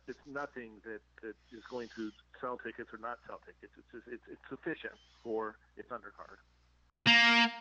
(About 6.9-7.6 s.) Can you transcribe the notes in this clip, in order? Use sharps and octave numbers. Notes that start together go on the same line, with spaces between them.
A#3